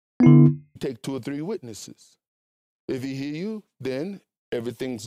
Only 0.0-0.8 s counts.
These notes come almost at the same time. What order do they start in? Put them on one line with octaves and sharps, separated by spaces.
B3 E4 D3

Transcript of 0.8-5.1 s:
take two or three witnesses. If he hear you, then everything's